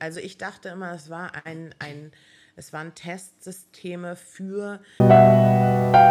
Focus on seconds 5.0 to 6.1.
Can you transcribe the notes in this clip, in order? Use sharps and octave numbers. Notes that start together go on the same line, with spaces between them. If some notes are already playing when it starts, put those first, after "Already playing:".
Already playing: B2 G3 B3 D#5
E5 F#5
F5 G5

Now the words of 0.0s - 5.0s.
Also ich dachte immer, es war ein, ein es waren Testsysteme für